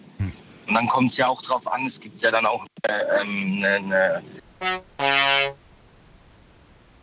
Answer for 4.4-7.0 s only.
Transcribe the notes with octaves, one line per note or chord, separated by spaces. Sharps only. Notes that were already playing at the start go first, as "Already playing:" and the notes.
F#3
C#3